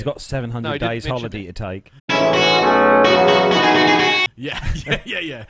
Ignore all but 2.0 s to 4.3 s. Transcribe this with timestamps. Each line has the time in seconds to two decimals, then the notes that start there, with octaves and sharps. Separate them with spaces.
2.10 A1 G#2 E3 G#3 C#4 E4
2.34 F#4
2.58 B1 B2 A3 C#4 G#4
3.05 E2 C#3 F#3 F#4
3.28 F#4
3.52 G#1 G#2 E3 B3 D#4 F#4
3.64 G#4
3.76 F#4
3.88 G#4
4.00 F#4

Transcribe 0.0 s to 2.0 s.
got 700 No, he days mention holiday to take.